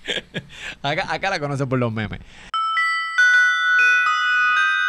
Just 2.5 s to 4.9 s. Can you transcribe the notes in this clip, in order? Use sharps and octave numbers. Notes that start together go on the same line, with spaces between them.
E6
B6
F#6
F#6
D#7
D#6
G6